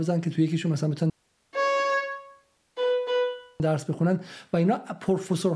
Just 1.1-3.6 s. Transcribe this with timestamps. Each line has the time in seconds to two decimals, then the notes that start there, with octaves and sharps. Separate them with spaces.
1.57 C#5
2.78 B4
3.07 B4